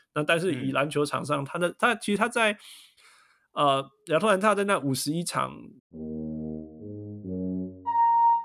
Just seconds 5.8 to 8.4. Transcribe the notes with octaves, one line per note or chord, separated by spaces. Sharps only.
D#2
G#2
F#2
A#5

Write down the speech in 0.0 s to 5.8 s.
那但是以篮球场上，他的他其实他在呃亚特兰大在那五十一场。